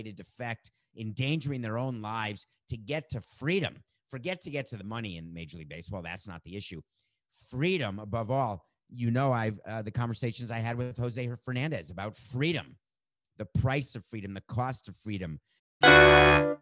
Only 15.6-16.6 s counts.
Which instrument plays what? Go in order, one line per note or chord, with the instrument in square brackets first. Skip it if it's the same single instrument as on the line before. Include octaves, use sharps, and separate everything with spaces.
[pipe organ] D2 G#5 [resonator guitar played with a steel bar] D4 F4 B4 [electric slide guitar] F#4 F#5